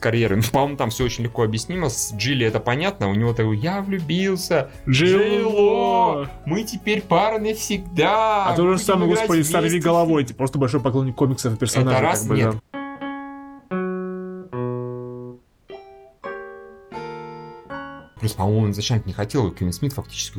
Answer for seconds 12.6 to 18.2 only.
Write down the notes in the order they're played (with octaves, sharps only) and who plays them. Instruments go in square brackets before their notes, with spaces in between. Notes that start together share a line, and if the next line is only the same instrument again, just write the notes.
[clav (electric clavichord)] C#4
C#4
F#3
B2
[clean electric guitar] G4 E5 G5
[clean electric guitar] A3 A#4 C6 [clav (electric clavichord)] G4 C#5
[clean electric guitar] D#3 A#3 [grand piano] F4 A4 A#4
[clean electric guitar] D#2 A#5 [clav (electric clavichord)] C#4 [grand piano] F#6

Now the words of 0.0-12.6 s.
карьерой. Ну, по-моему, там все очень легко объяснимо. С Джилли это понятно. У него такой, я влюбился. Джило! Мы теперь пара навсегда. А то же самое, господи, сорви вместе». головой, ты просто большой поклонник комиксов и персонажей. Это раз, как бы, нет. да.